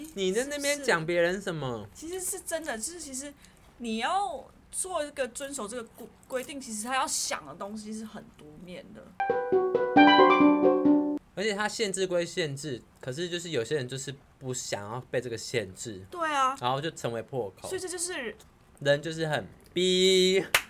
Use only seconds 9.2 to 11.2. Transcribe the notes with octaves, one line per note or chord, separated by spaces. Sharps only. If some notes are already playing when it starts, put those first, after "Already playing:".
Already playing: G5
B4
F#4
B4
D4 G5
B5
F#4 C5 C6
D6
D4
F#4 C5
D4